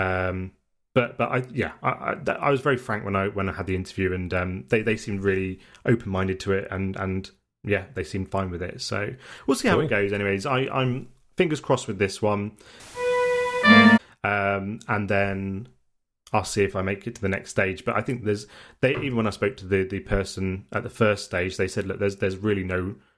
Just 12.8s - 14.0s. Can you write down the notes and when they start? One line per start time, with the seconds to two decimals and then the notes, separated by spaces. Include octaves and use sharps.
12.99 B4
13.63 G#2 A3 A#3 D5